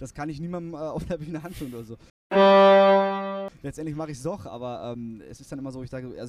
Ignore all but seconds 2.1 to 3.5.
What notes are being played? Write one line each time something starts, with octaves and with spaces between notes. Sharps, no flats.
G3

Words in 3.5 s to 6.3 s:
Letztendlich mache ich es doch, aber ähm, es ist dann immer so, ich sage, also